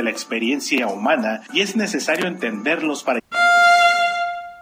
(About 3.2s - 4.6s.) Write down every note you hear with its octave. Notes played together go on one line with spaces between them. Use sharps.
F5